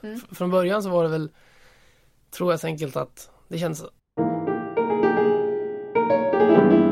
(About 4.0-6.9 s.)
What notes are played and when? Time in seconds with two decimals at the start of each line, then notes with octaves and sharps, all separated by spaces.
4.17 G#2 E3 A#3
4.47 G4
4.77 A#4
4.90 G#4
5.03 G4
5.17 G#4
5.95 A#4
6.10 C#5
6.33 G4
6.40 G#4
6.49 E4
6.54 G2 E3 G#3 B3 G4
6.70 E4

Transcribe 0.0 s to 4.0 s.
Mm. Från början så var det väl, tror jag så enkelt att det känns